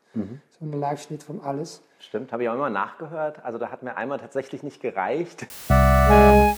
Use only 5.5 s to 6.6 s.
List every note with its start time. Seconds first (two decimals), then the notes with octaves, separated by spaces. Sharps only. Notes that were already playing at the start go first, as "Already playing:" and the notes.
5.70 C2 D5 E5 F#5
6.09 G#3 G#5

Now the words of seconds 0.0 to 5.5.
mhm. so einen Live-Schnitt von alles. Stimmt, habe ich auch immer nachgehört. Also da hat mir einmal tatsächlich nicht gereicht.